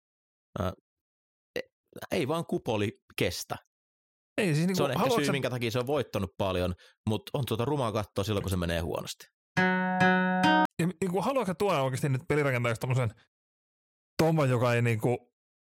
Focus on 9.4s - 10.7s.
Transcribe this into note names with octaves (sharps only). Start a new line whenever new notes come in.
F#3
F#3
D#4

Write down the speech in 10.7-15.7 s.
niin kuin, haluatko tuoda oikeasti nyt pelirakentajaksi tommosen Tomman, joka ei niin kuin,